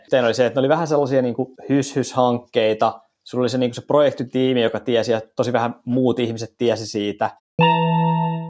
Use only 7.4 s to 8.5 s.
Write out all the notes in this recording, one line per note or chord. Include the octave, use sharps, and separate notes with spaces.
E3 A5 A#5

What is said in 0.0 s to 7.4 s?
Yhteen oli se, että ne oli vähän sellaisia niin kuin hys-hys-hankkeita, sulla oli se, niin kuin se projektitiimi, joka tiesi, ja tosi vähän muut ihmiset tiesi siitä.